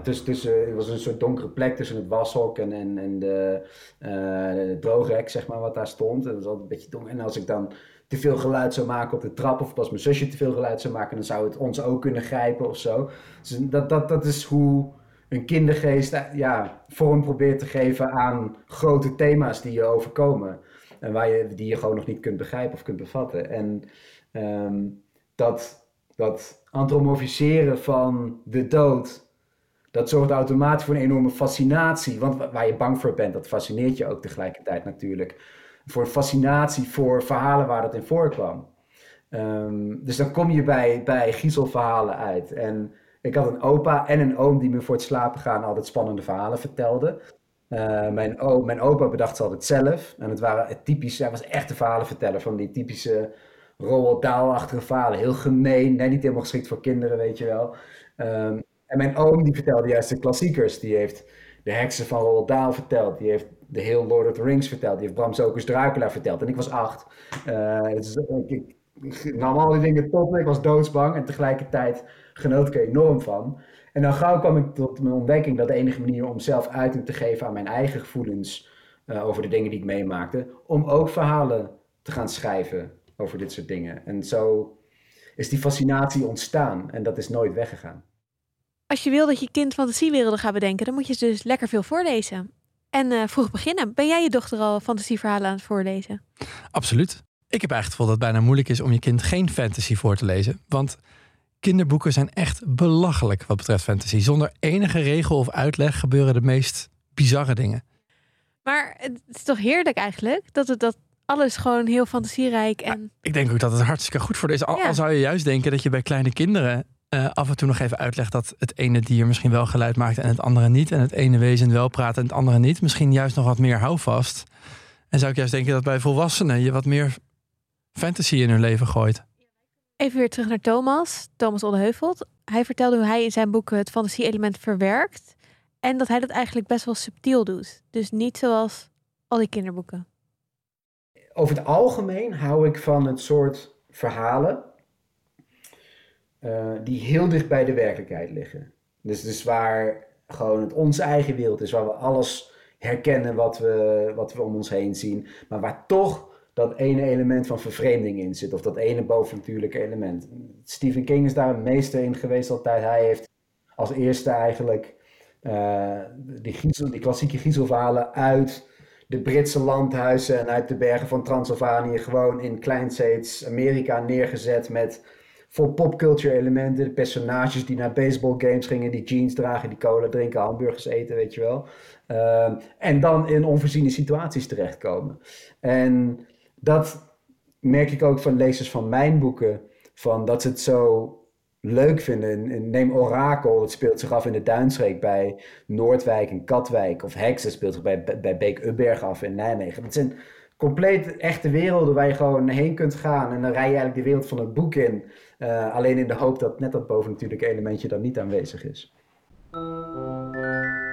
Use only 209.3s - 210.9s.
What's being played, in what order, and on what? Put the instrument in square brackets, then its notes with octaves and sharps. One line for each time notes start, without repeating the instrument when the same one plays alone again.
[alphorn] E3 [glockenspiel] E6
[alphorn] C3
[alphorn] C3 [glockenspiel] A6
[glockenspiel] F#6
A6
B6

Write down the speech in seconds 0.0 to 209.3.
Tussen, tussen, het was een soort donkere plek tussen het washok en, en, en de, uh, de droogrek, zeg maar, wat daar stond. En dat was altijd een beetje donker. En als ik dan te veel geluid zou maken op de trap, of als mijn zusje te veel geluid zou maken, dan zou het ons ook kunnen grijpen of zo. Dus dat, dat, dat is hoe een kindergeest ja, vorm probeert te geven aan grote thema's die je overkomen. En waar je, die je gewoon nog niet kunt begrijpen of kunt bevatten. En um, dat, dat antromorfiseren van de dood, dat zorgt automatisch voor een enorme fascinatie. Want waar je bang voor bent, dat fascineert je ook tegelijkertijd natuurlijk. Voor een fascinatie voor verhalen waar dat in voorkwam. Um, dus dan kom je bij, bij giezelverhalen uit. En ik had een opa en een oom die me voor het slapen gaan altijd spannende verhalen vertelden. Uh, mijn, mijn opa bedacht ze altijd zelf. En het waren typisch, hij was echt een verhalenverteller van die typische Roald Dahl-achtige verhalen. Heel gemeen, nee, niet helemaal geschikt voor kinderen, weet je wel. Um, en mijn oom die vertelde juist de klassiekers. Die heeft de heksen van Roald Dahl verteld. Die heeft de heel Lord of the Rings verteld. Die heeft Bram Stoker's Dracula verteld. En ik was acht. Uh, dus, ik, ik nam al die dingen top. Ik was doodsbang. En tegelijkertijd genoot ik er enorm van. En dan gauw kwam ik tot mijn ontdekking dat de enige manier om zelf uiting te geven aan mijn eigen gevoelens uh, over de dingen die ik meemaakte, om ook verhalen te gaan schrijven over dit soort dingen. En zo is die fascinatie ontstaan en dat is nooit weggegaan. Als je wil dat je kind fantasiewerelden gaat bedenken, dan moet je dus lekker veel voorlezen. En uh, vroeg beginnen. Ben jij je dochter al fantasieverhalen aan het voorlezen? Absoluut. Ik heb eigenlijk het gevoel dat het bijna moeilijk is om je kind geen fantasy voor te lezen. Want kinderboeken zijn echt belachelijk wat betreft fantasy. Zonder enige regel of uitleg gebeuren de meest bizarre dingen. Maar het is toch heerlijk eigenlijk dat het dat alles gewoon heel fantasierijk en. Ja, ik denk ook dat het hartstikke goed voor is. Al, ja. al zou je juist denken dat je bij kleine kinderen uh, af en toe nog even uitlegt dat het ene dier misschien wel geluid maakt en het andere niet. En het ene wezen wel praat en het andere niet. Misschien juist nog wat meer houvast. En zou ik juist denken dat bij volwassenen je wat meer fantasy in hun leven gooit. Even weer terug naar Thomas, Thomas Oldeheuvelt. Hij vertelde hoe hij in zijn boeken het fantasie-element verwerkt. En dat hij dat eigenlijk best wel subtiel doet. Dus niet zoals al die kinderboeken. Over het algemeen hou ik van het soort verhalen uh, die heel dicht bij de werkelijkheid liggen. Dus, dus waar gewoon het onze eigen wereld is, waar we alles herkennen wat we, wat we om ons heen zien, maar waar toch dat ene element van vervreemding in zit, of dat ene bovennatuurlijke element. Stephen King is daar een meester in geweest altijd. Hij heeft als eerste eigenlijk uh, die, griezel, die klassieke griezelverhalen uit de Britse landhuizen en uit de bergen van Transylvanië gewoon in Kleinsteeds Amerika neergezet met vol popculture elementen. Personages die naar baseball games gingen, die jeans dragen, die cola drinken, hamburgers eten, weet je wel. Uh, en dan in onvoorziene situaties terechtkomen. En dat merk ik ook van lezers van mijn boeken, van dat ze het zo leuk vinden. Neem Orakel, dat speelt zich af in de Duinstreek bij Noordwijk en Katwijk. Of Heksen speelt zich bij, bij Beek-Ubberg af in Nijmegen. Dat zijn compleet echte werelden waar je gewoon heen kunt gaan. En dan rij je eigenlijk de wereld van het boek in. Uh, alleen in de hoop dat net dat bovennatuurlijke elementje dan niet aanwezig is.